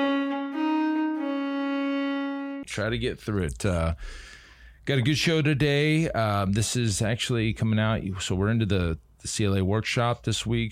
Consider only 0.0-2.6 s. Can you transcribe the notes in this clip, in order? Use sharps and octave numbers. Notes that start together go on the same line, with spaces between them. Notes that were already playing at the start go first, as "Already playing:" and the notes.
Already playing: C#4
D#4
C#4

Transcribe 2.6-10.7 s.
Try to get through it. Uh, got a good show today. Um, this is actually coming out. So we're into the, the CLA workshop this week.